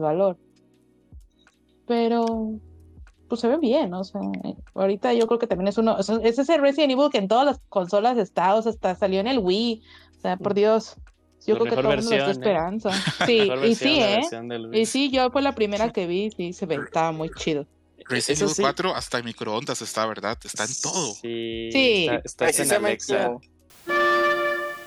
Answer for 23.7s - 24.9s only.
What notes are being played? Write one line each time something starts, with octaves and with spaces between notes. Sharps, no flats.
F4 D5